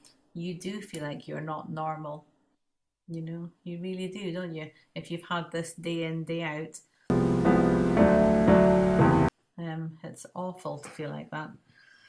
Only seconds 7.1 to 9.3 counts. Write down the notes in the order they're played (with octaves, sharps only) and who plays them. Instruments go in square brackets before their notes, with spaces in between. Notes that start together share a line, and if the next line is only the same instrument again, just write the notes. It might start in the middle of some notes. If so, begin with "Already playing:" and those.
Already playing: [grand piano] C2 C3 F3 G#3 B3
C2 C3 F3 G#3 B3
D2 D3 F#3 A3 D4
D2 D3 F#3 A3 D4
F#1 E2 C3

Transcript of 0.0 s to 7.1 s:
you do feel like you're not normal. You know, you really do, don't you? If you've had this day in, day out,